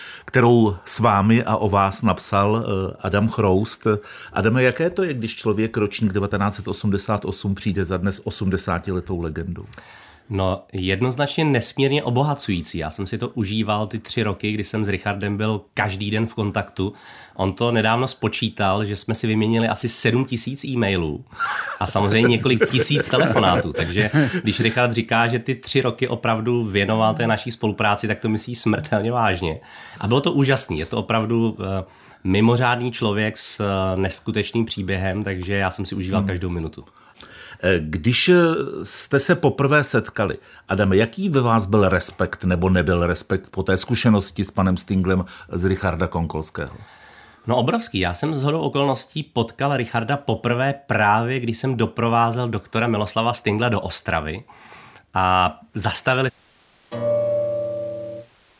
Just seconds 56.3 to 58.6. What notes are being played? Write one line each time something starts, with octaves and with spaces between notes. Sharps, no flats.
G2 A#2 D4 E4 C#5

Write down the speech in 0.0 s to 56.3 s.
kterou s vámi a o vás napsal eh, Adam Chroust. Adame, jaké to je, když člověk ročník 1988 přijde za dnes 80 letou legendou? No, jednoznačně nesmírně obohacující. Já jsem si to užíval ty tři roky, kdy jsem s Richardem byl každý den v kontaktu. On to nedávno spočítal, že jsme si vyměnili asi 7 tisíc e-mailů a samozřejmě několik tisíc telefonátů. Takže když Richard říká, že ty tři roky opravdu věnoval té naší spolupráci, tak to myslí smrtelně vážně. A bylo to úžasné. Je to opravdu eh, mimořádný člověk s eh, neskutečným příběhem, takže já jsem si užíval hmm. každou minutu. Eh, když eh, jste se poprvé setkali, Adame, jaký ve vás byl respekt nebo nebyl respekt po té zkušenosti s panem Stinglem z Richarda Konkolského? No obrovský. Já jsem z hodou okolností potkal Richarda poprvé právě, když jsem doprovázel doktora Miloslava Stingla do Ostravy a zastavili